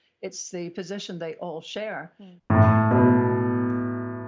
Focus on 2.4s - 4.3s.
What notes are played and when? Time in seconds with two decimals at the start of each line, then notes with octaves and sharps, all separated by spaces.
2.50 A2
2.91 B2